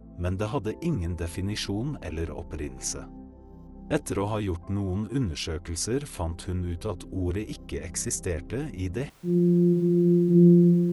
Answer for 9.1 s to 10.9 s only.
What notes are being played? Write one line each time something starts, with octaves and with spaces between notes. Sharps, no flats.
F3
F3
F3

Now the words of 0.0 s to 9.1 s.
men det hadde ingen definisjon eller opprinnelse. Etter å ha gjort noen undersøkelser fant hun ut at ordet ikke eksisterte i det